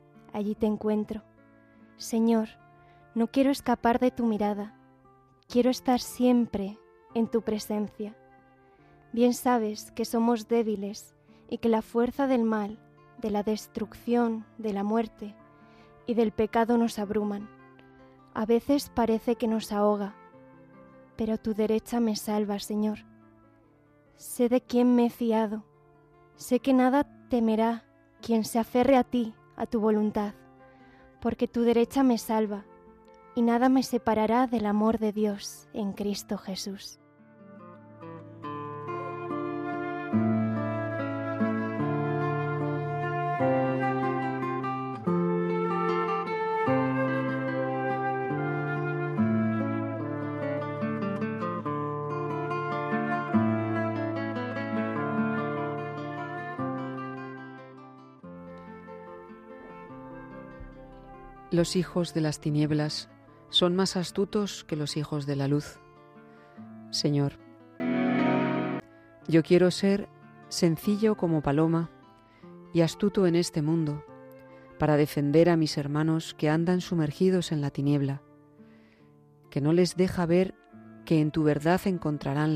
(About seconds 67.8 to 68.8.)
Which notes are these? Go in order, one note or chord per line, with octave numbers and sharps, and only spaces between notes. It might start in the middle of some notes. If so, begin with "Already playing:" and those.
Already playing: C#3 F#3 B3 E4
D#4